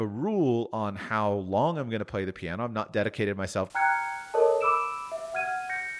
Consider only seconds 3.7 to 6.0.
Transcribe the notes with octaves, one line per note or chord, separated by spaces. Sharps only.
G5 A#5 F6 F#6 G#6 C#7
A4 A#4 C#5 D#5 A5
B5 D6 E6 D7 E7
E5
F#5 F6 G#6 D#7
G6 A#6 C#7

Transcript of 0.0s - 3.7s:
a rule on how long I'm going to play the piano. I'm not dedicated myself